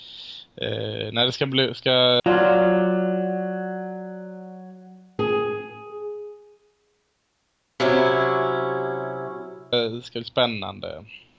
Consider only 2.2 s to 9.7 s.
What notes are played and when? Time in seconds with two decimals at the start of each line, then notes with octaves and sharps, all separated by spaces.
2.26 F#3 F4 D5
5.19 G#4
7.80 C3 F#3 C#4 E4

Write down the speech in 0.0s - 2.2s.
Eh, nej, det ska bli, ska,